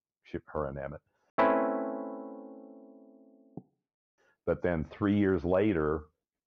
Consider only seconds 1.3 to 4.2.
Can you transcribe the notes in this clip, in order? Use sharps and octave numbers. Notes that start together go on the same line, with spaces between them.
A3 C4 C#4 E4 B4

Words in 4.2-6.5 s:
but then three years later,